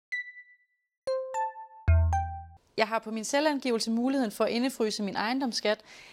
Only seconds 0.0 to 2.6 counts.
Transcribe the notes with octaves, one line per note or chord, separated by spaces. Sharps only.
B6
C5
A5
E2
G5